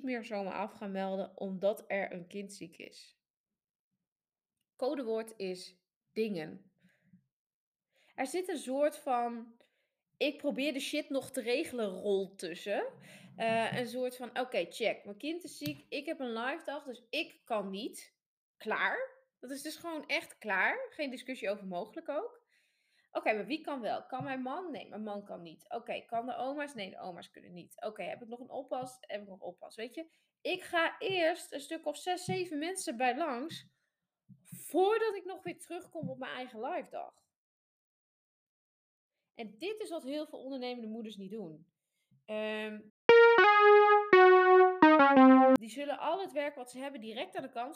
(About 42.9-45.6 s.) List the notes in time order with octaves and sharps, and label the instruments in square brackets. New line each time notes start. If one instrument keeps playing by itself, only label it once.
[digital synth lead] A#4
F#4
G#4
F#4
D#4
C#4
C4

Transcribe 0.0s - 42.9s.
meer zomaar af ga melden omdat er een kind ziek is. Codewoord is dingen. Er zit een soort van ik probeer de shit nog te regelen rol tussen. Uh, een soort van oké, check. Mijn kind is ziek. Ik heb een live dag, dus ik kan niet. Klaar. Dat is dus gewoon echt klaar. Geen discussie over mogelijk ook. Oké, maar wie kan wel? Kan mijn man? Nee, mijn man kan niet. Oké, kan de oma's? Nee, de oma's kunnen niet. Oké, heb ik nog een oppas? Heb ik nog oppas? Weet je, ik ga eerst een stuk of zes, zeven mensen bij langs. Voordat ik nog weer terugkom op mijn eigen live dag. En dit is wat heel veel ondernemende moeders niet doen. Um,